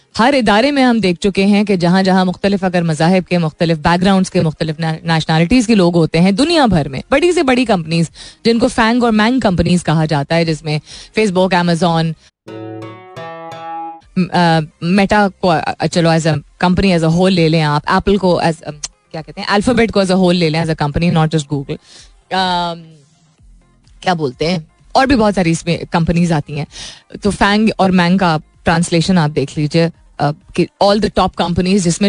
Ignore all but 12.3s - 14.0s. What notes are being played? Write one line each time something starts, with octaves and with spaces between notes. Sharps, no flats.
A2 F#3
F#3
E3
E3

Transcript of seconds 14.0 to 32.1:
मेटा को चलो as a company as a whole ले लें आप एप्पल को एज क्या कहते हैं अल्फ़ाबेट को एज अ होल ले लें as a company not just Google क्या बोलते हैं? और भी बहुत सारी इसमें कंपनीज़ आती हैं। तो फैंग और मैंग का ट्रांसलेशन आप देख लीजिए कि ऑल द टॉप कंपनीज़ जिसमें